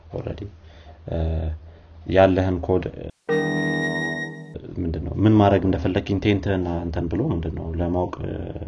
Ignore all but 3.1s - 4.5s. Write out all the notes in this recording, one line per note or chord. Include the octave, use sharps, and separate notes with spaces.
E2 D#3 G3 D4 A#4 A#6